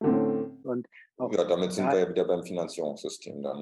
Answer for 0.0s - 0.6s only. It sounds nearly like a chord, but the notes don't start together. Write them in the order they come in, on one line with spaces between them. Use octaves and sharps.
A3 D3 C4 A2 C#4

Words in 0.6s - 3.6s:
Und auch ja, damit sind wir ja wieder beim Finanzierungssystem dann.